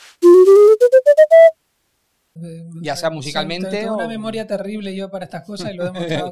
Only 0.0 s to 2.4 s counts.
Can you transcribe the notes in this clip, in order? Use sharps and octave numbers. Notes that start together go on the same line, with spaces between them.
F4
F#4
G4
G#4
A4
B4
C5
D5
D#5
E5